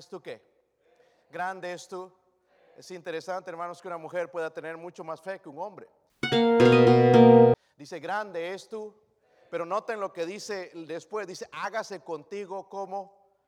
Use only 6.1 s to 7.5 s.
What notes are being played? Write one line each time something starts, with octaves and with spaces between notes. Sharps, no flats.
F#5
A#3 F5
B2
F5
D#5
B2
A#3